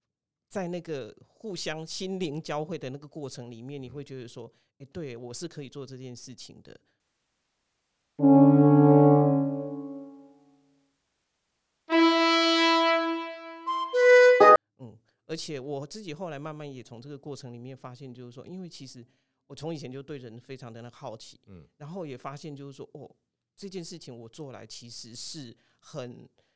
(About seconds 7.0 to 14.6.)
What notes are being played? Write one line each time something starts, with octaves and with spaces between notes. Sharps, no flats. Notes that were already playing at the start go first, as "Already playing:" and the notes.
D3 C#4
E4
C6
B4
G#4 D#5